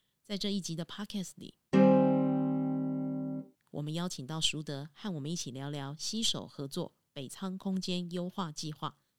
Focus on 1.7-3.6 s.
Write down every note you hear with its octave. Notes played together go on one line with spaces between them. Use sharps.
D#3 G3 C4 C5 G#5